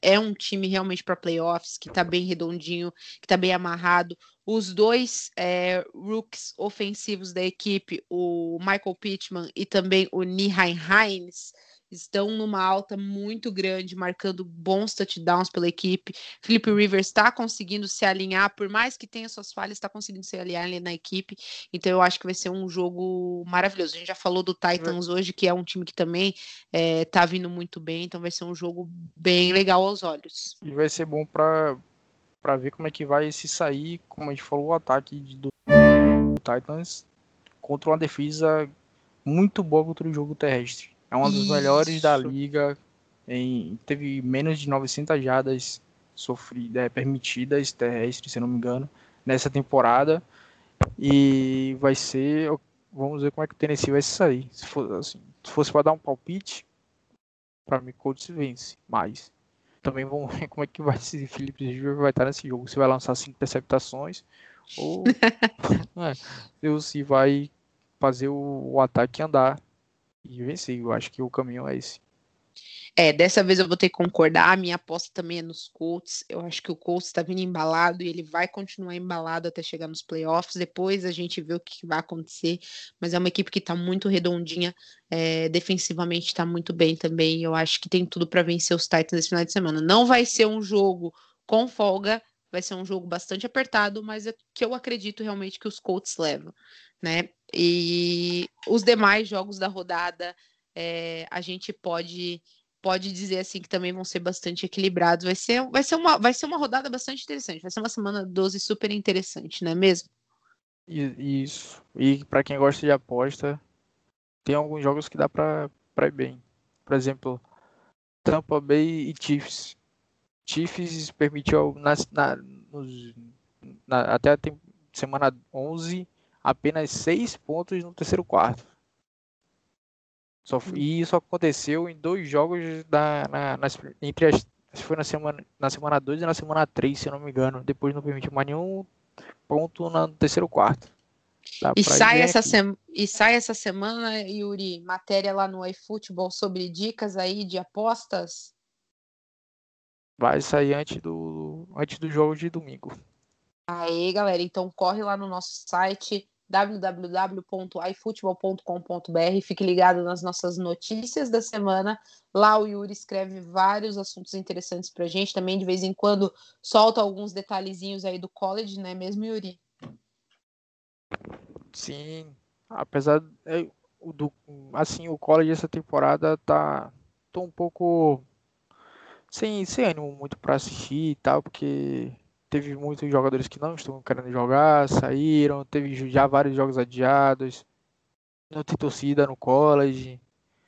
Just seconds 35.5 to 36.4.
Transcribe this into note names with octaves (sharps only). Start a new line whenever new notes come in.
D2 D3 A3 D5